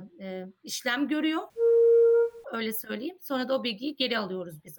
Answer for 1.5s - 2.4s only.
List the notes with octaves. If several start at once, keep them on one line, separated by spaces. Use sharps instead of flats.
A#4